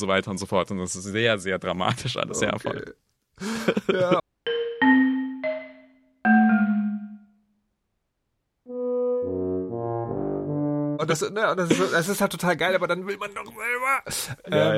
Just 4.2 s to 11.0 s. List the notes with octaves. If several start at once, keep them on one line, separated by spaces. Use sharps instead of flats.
A#4
C4
D#5
A3
G#3
B3
F#2
A#2
G1
D3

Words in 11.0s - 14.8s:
und das, ne, und das, ist, das ist halt total geil, aber dann will man doch selber. Ja, ähm,